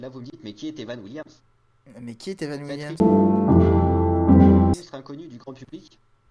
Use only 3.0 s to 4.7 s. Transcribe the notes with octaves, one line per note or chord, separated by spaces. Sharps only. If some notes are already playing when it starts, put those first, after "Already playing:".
Already playing: G2 F3 A3 E4 A4
F2 C3 E3
F2 E3 G3 C4 G4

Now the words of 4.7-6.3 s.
illustre inconnu du grand public.